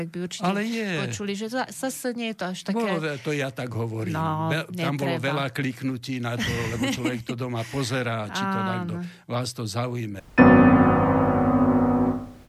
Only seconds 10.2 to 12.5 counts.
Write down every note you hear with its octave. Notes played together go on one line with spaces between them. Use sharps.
G#1 F#2 B3 C4 A6 D#7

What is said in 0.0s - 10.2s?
tak by určite Ale je. počuli, že zase nie je to až také... Bolo, to ja tak hovorím. No, tam bolo veľa kliknutí na to, lebo človek to doma pozerá, či to takto vás to zaujíme,